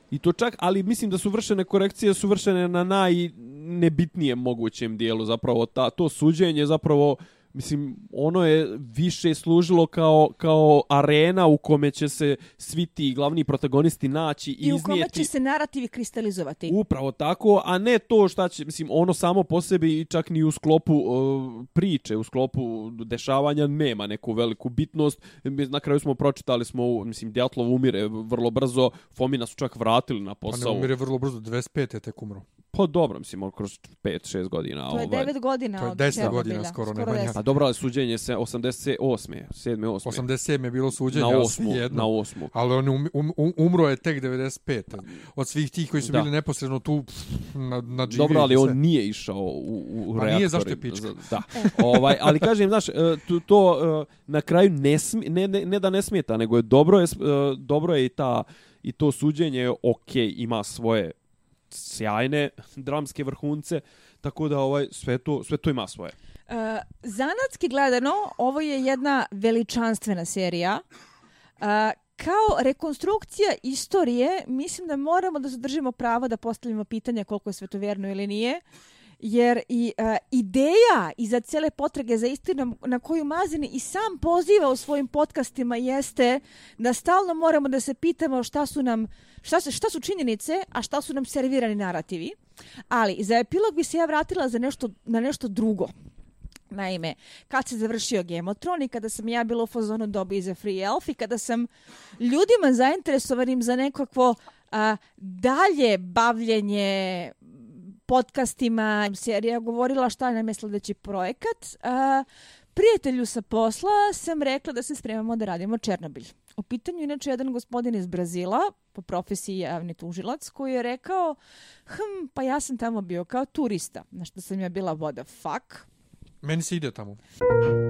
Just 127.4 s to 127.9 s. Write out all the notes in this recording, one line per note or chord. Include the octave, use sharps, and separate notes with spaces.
B4
A#2 A#4
A#2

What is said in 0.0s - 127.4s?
i to čak, ali mislim da su vršene korekcije su vršene na najnebitnijem mogućem dijelu, zapravo. Ta, to suđenje zapravo Mislim, ono je više služilo kao, kao arena u kome će se svi ti glavni protagonisti naći i, I u kome iznijeti... će se narativi kristalizovati. Upravo tako, a ne to šta će, mislim, ono samo po sebi i čak ni u sklopu uh, priče, u sklopu dešavanja nema neku veliku bitnost. Mi Na kraju smo pročitali smo, mislim, Djatlov umire vrlo brzo, Fomina su čak vratili na Pa ne posao. umire vrlo brzo, 25 je tek umro. Pa dobro, mislim, kroz 5-6 godina. To je ovaj. 9 godina To je od 10 Černobilja. godina skoro, Nemanja. 10. A dobro, ali suđenje se 88. 7. 8. 87 je bilo suđenje, na ali 8. jedno. Na 8. Ali on um, um, um, umro je tek 95. Od svih tih koji su Da. bili neposredno tu pff, na, na GV Dobro, ali on nije išao u, u, Pa nije, reaktori. zašto je pička? Da. ovaj, ali kažem, znaš, e, to, to e, na kraju ne, smi, ne, ne, ne da ne smeta, nego je dobro je, e, dobro je i ta i to suđenje je okej, ima svoje sjajne dramske vrhunce, tako da ovaj sve to, sve to ima svoje. Uh, zanatski gledano, ovo je jedna veličanstvena serija. Uh, kao rekonstrukcija istorije, mislim da moramo da zadržimo pravo da postavimo pitanje koliko je sve ili nije. Jer i uh, ideja iza cele potrage za istinom na koju Mazini i sam poziva u svojim podcastima jeste da stalno moramo da se pitamo šta su nam šta, se, šta su činjenice, a šta su nam servirani narativi. Ali za epilog bi se ja vratila za nešto, na nešto drugo. Naime, kad se završio Gemotron i kada sam ja bila u fazonu dobi za Free Elf i kada sam ljudima zainteresovanim za nekakvo a, dalje bavljenje podcastima, serija govorila šta nam je sljedeći projekat, a, prijatelju sa posla sam rekla da se spremamo da radimo Černobilj. U pitanju inače jedan gospodin iz Brazila, po profesiji javni tužilac, koji je rekao, hm, pa ja sam tamo bio kao turista, na što sam ja bila what the fuck, Meni se ide tamo.